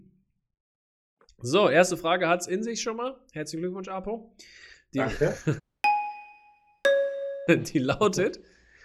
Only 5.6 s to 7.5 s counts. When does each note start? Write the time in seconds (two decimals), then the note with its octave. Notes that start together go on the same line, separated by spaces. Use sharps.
5.84 G#5
6.85 C#5